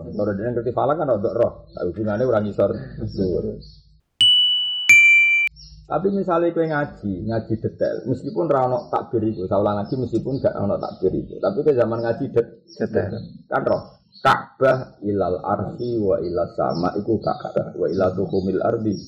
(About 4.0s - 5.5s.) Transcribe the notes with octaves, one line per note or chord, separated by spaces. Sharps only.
F#7
D7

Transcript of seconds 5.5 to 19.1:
Tapi misalnya kue ngaji, ngaji detail, meskipun rano takbir itu, saya ulang ngaji meskipun gak rano takbir itu, tapi ke zaman ngaji det detail, kan roh. Ka'bah ilal arsi wa ilal sama iku Ka'bah wa ilal tukumil ardi